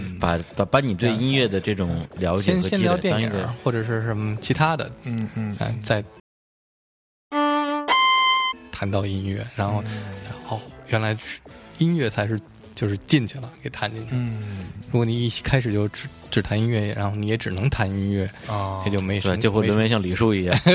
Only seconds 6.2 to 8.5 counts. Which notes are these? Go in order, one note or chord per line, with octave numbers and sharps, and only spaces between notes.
D4
C6